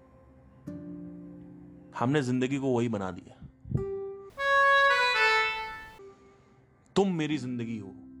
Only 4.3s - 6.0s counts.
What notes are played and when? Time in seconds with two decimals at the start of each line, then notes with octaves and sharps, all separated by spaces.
4.39 C#5
4.89 B4
5.15 A4